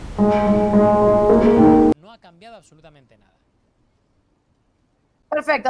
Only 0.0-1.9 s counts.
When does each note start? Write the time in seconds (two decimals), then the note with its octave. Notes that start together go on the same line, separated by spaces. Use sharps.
0.18 G#3
0.47 G#3
0.73 G#3
1.02 G#3
1.29 A#3
1.57 D#3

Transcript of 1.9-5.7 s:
No ha cambiado absolutamente nada. Perfecto,